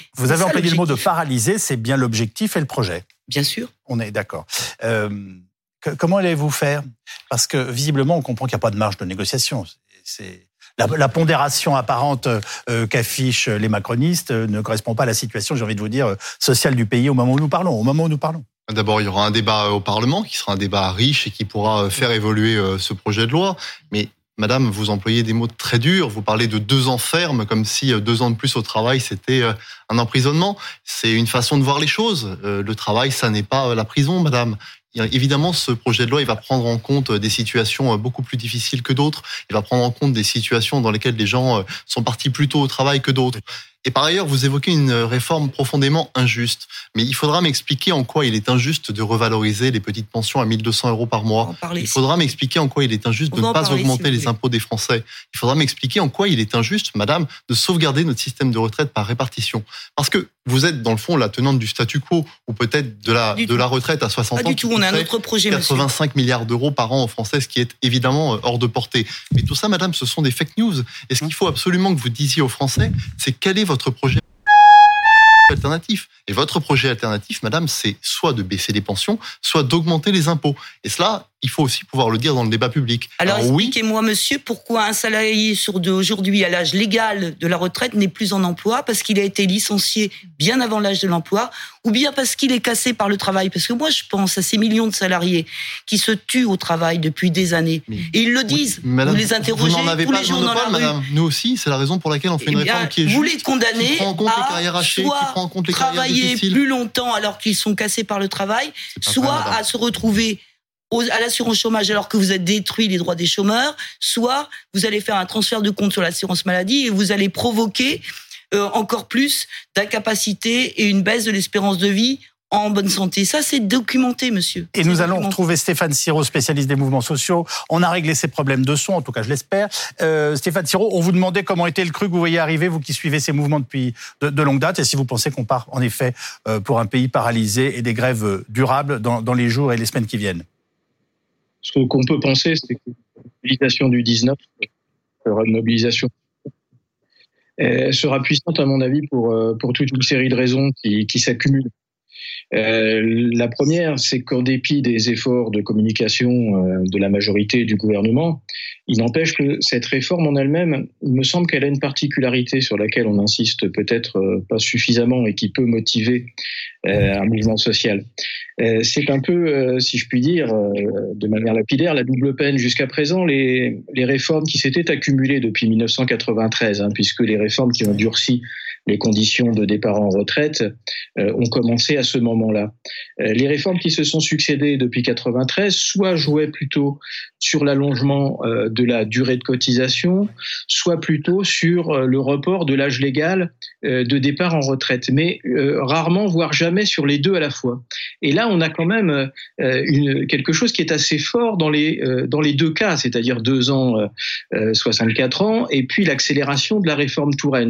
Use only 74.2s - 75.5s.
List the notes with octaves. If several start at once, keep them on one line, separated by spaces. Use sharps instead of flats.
G#5
A5